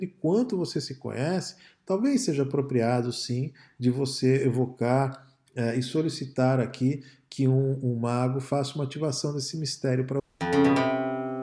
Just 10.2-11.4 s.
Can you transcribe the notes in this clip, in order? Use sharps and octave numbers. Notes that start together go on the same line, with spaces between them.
F2
C#3
B2
C3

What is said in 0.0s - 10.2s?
de quanto você se conhece, talvez seja apropriado, sim, de você evocar uh, e solicitar aqui que um, um, mago faça uma ativação desse mistério para